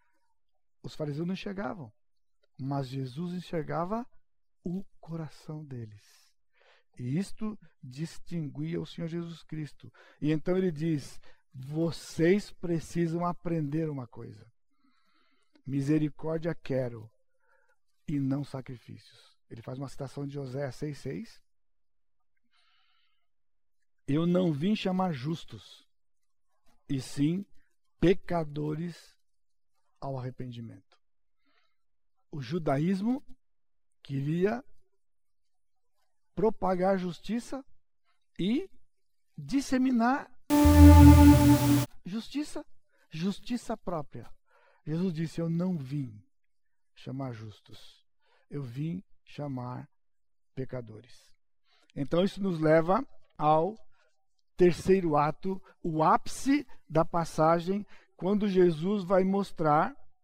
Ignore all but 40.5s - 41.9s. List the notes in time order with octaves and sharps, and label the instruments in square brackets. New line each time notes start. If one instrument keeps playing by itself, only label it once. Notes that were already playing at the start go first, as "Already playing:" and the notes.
Already playing: [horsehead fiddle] D4
[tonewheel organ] E2
B2
B2